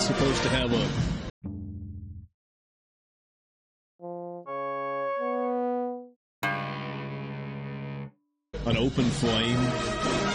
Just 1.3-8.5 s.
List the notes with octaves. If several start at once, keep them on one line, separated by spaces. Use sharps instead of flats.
D#1 F#2 G#3 D4
F3
C#3 C#5
B3
C#2 G2